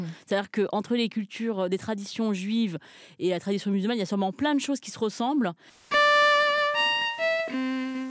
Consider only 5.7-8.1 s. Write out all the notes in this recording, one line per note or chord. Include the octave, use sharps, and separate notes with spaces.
D5
A#5
E5
C4